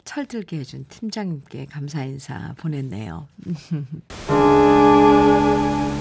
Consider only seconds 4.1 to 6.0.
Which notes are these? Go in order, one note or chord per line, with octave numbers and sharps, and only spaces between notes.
C#2 D4 G#4 G#5